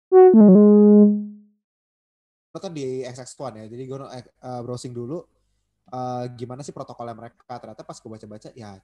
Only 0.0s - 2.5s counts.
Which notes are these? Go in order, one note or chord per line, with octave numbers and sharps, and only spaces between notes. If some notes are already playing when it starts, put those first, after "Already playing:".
F#4
A3
G#3
F#3
G#3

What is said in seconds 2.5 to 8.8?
nonton di XX1 ya, jadi gue uh, browsing dulu uh, gimana sih protokolnya mereka. Ternyata pas gue baca-baca, ya